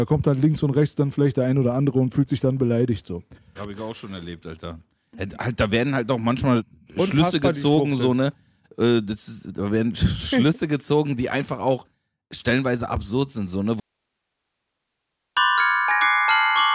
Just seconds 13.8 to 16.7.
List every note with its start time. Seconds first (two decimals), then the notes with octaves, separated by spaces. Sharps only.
15.37 B5 C6 D6 F#6 G6 A6
15.58 F6 G#6 C#7
15.88 G#5 G#6 A#6
16.01 D6 F#6 C7 C#7
16.28 A5 F6 C7 F#7
16.56 C#6 D6 F#7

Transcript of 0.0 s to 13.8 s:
Da kommt dann links und rechts dann vielleicht der ein oder andere und fühlt sich dann beleidigt so. Habe ich auch schon erlebt, Alter. Halt, da werden halt auch manchmal Unfassbar, Schlüsse gezogen, so, ne? Äh, das da werden Schlüsse gezogen, die einfach auch stellenweise absurd sind, so, ne?